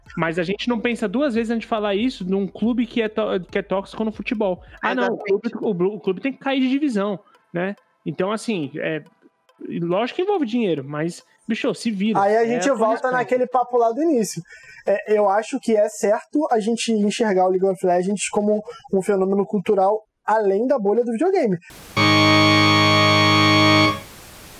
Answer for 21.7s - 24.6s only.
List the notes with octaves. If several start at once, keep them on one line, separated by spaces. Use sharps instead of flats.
G#2 D#3 C#5 C#6 D6